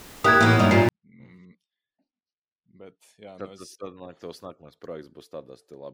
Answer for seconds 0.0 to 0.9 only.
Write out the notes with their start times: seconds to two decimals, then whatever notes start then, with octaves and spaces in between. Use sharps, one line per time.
0.24 A#3 E4 G4 D#6 F#6 G#6
0.41 A2 E3 A#3 B3 E4
0.59 G2 F#3 G3 D#4
0.71 A#2 G3 D#4 C7